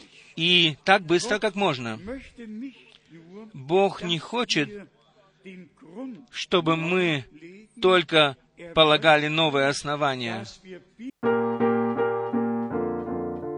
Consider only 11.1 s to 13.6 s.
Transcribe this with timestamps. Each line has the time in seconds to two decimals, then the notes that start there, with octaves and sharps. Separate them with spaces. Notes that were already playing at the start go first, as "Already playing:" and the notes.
11.23 A#2 A#3 G4 A#4
11.60 A#2 A#3 G4 A#4
11.96 A#2 A#3 G4 A#4
12.33 A#2 A#3 G4 A#4
12.70 F2 D3 A#3 F4
13.06 F2 D3 A#3 F4
13.42 D3 F4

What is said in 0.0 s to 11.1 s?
И так быстро, как можно. Бог не хочет, чтобы мы только полагали новые основания,